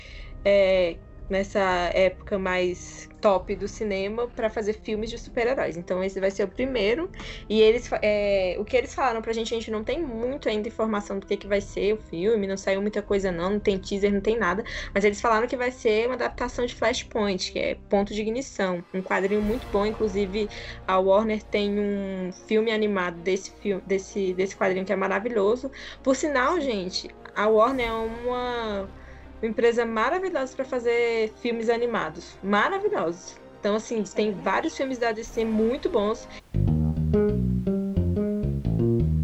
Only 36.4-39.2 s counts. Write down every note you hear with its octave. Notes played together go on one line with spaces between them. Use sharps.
G1
D#2
D#2
G#3
B1
G3
F2
G#3
C#2
A1
A#2
D#2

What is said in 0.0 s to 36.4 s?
é, nessa época mais top do cinema para fazer filmes de super-heróis. Então esse vai ser o primeiro. E eles é, o que eles falaram pra gente, a gente não tem muito ainda informação do que, que vai ser o filme, não saiu muita coisa não, não tem teaser, não tem nada. Mas eles falaram que vai ser uma adaptação de Flashpoint, que é Ponto de Ignição. Um quadrinho muito bom, inclusive a Warner tem um filme animado desse filme, desse, desse quadrinho que é maravilhoso. Por sinal, gente, a Warner é uma uma empresa maravilhosa para fazer filmes animados. Maravilhosos. Então, assim, tem vários filmes da DC muito bons.